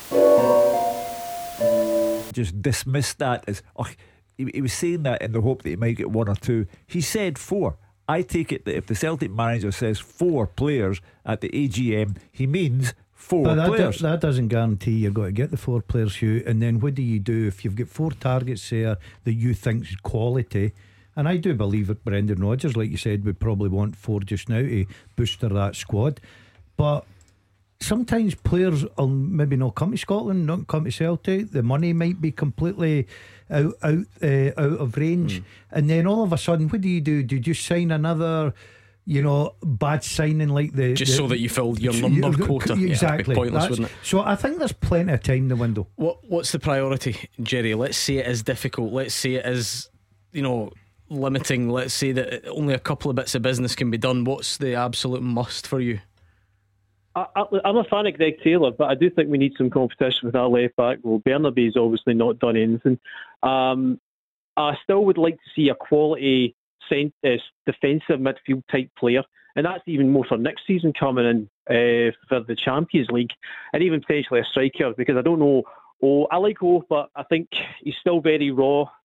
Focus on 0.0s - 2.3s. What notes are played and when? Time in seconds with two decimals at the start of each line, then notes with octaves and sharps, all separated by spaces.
0.11 C#4 E4 F#4 A4 B4 D5
0.38 B3 F#4 C5 D5 A#5
0.73 F5
1.59 A2 D5